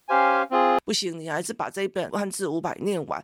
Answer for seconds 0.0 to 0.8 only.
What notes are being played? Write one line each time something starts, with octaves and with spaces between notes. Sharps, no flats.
C#4 G4 C5 F5 G#5
C4 F4 G#4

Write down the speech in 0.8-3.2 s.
不行，你还是把这一本万字五百念完。